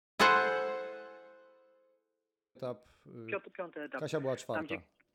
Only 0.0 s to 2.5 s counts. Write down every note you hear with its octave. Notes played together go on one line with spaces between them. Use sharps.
E4 G#4 A4 C5 F#5